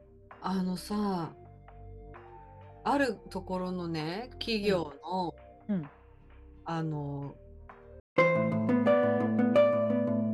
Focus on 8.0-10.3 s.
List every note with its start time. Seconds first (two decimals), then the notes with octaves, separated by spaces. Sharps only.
8.18 E3 C5
8.35 A2
8.52 A2
8.69 B3
8.86 B3 D5
9.03 A2
9.20 A2
9.39 B3
9.55 A2 D5
9.72 A2
9.90 B3
10.07 A2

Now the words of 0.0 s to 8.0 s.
ああのさあるところのね企業の、うんあの